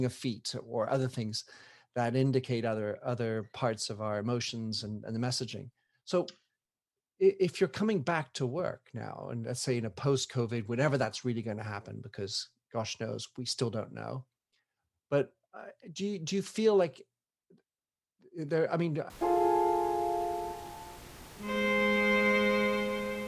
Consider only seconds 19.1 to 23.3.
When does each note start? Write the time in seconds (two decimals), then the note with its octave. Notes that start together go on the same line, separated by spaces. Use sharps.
19.21 F4 G#4 A4
21.42 G#3 C5